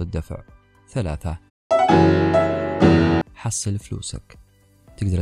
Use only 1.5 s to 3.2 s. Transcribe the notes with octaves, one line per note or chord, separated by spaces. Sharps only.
E5
F#5
F#1 F#2 E3 G#5
E5
F#1 E2 E3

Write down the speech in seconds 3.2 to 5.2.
حصل فلوسك. تقدر